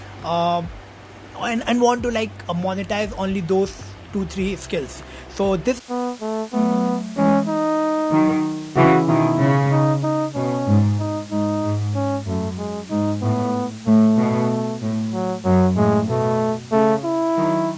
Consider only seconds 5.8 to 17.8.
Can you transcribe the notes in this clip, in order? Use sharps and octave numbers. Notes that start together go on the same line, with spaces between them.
B3
A3
F#3 A3 B3
E3 G#3 C#4
D#4
D#3 F#3
C#3 E3 F#4
B2 D#3 E4
C#3
D#4
D#4
B2 C#4
G#2
D#4
G#2 D#4
G#2
C#4
F#2 A3
G#3
G#2 D#4
A2 B3
A2 A3
B2
A2
F#3
F#2 F#3
A2 G#3
B2 A3
C#3 A3
E4
D#3 F#3